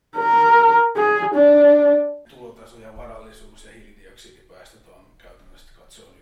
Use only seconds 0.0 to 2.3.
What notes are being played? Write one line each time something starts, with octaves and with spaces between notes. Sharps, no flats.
A#4
G#4
D4